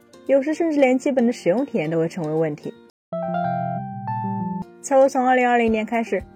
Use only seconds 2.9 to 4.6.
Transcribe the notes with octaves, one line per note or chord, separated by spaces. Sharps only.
F3 E5
G5
F3
F5
C3 G5
C3
G3
A#2
A#2 A5
G3
F3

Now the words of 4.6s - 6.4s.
此后，从2020年开始，